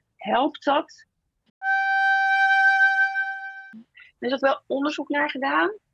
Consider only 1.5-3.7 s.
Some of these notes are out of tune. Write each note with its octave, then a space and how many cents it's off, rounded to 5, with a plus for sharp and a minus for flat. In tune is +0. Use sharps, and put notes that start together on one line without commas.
G5 -15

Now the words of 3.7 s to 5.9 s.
Er is ook wel onderzoek naar gedaan.